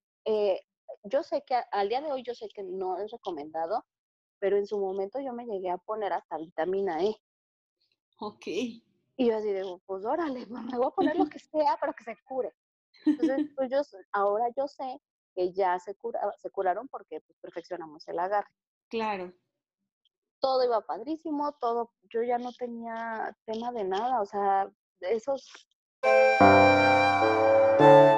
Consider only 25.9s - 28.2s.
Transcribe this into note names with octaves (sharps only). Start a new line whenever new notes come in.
A3 C5 G5
G2 C3 F5
A2
A2 D3 A5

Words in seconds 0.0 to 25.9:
eh, yo sé que a- al día de hoy yo sé que no es recomendado, pero en su momento yo me llegué a poner hasta vitamina E. Ok. Y yo así digo, pues órale, me voy a poner lo que sea, pero que se cure. Entonces, pues yo, ahora yo sé que ya se, cura, se curaron porque pues, perfeccionamos el agarre. Claro. todo iba padrísimo, todo, yo ya no tenía tema de nada, o sea, esos,